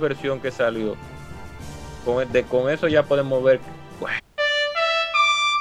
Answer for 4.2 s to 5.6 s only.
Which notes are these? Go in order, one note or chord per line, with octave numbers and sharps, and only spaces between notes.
D5
E5
D6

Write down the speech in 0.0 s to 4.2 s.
versión que salió. Con, de, con eso ya podemos ver. Bueno,